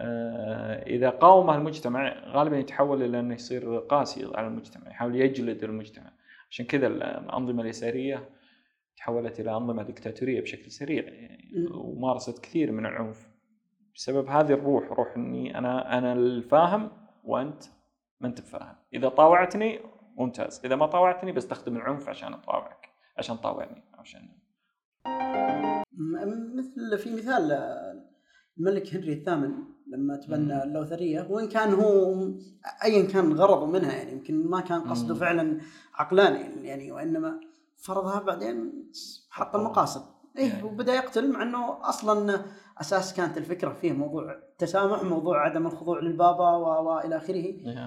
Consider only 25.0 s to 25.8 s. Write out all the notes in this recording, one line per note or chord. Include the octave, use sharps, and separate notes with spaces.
C4 A#5
C4 G5
G#3 F5
D3 G5
G#3 A#5